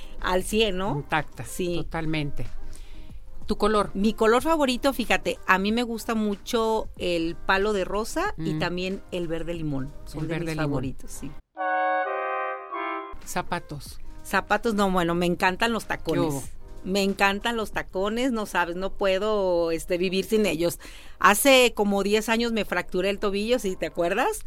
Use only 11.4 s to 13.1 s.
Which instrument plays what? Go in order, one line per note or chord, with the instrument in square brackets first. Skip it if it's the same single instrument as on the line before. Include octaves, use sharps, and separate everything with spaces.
[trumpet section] D#4 C#5 F#5
F4 G4 C5 D#5
E4 F4 G4 C#6